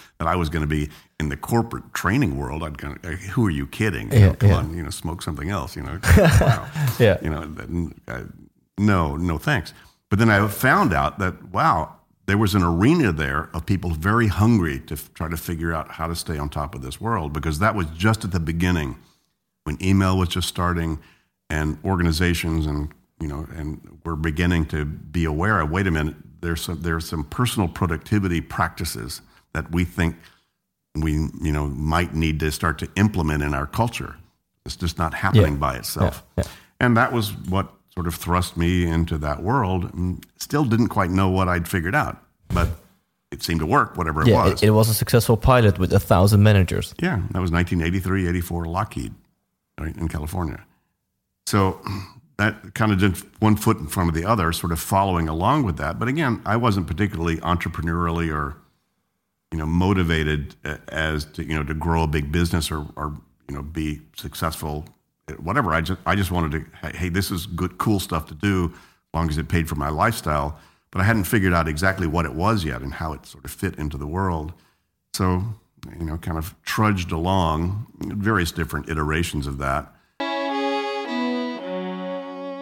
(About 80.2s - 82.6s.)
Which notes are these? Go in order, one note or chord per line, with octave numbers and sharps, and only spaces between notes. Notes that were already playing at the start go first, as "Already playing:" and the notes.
Already playing: C#4 E4
G#4
B3 E4
F#3 C#4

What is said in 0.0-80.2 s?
that I was going to be in the corporate training world, I'd kind of, who are you kidding? You Yeah, know, come on, you know, smoke something else. You know, wow. Yeah. You know, uh, no, no thanks. But then I found out that wow, there was an arena there of people very hungry to f- try to figure out how to stay on top of this world because that was just at the beginning when email was just starting and organizations and you know and we're beginning to be aware of wait a minute there's some there's some personal productivity practices that we think we you know might need to start to implement in our culture. It's just not happening Yeah. by itself. Yeah, and that was what sort of thrust me into that world and still didn't quite know what i'd figured out but it seemed to work whatever it Yeah, was it, it was a successful pilot with a thousand managers. yeah, that was 1983, 84, Lockheed right, in California. So that kind of did one foot in front of the other, sort of following along with that. But again, I wasn't particularly entrepreneurially or you know motivated uh, as to you know to grow a big business or or you know be successful whatever i just i just wanted to hey, this is good cool stuff to do as long as it paid for my lifestyle but i hadn't figured out exactly what it was yet and how it sort of fit into the world so you know kind of trudged along various different iterations of that